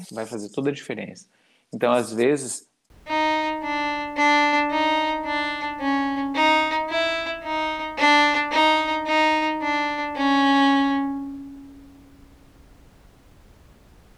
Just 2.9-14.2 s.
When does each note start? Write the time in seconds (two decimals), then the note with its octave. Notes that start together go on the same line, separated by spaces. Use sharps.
3.08 D#4
3.63 D4
4.17 D4
4.71 D#4
5.25 D4
5.80 C#4
6.35 D#4
6.90 E4
7.44 D#4
7.98 D4
8.52 D#4
9.06 D#4
9.62 D4
10.16 C#4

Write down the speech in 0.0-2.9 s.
vai fazer toda a diferença. Então, às vezes,